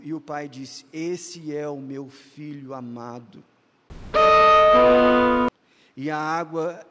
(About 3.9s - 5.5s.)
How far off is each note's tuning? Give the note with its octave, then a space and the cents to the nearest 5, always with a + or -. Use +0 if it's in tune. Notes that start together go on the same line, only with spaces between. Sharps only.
A4 +0 D#5 +0
B3 +0 F4 +5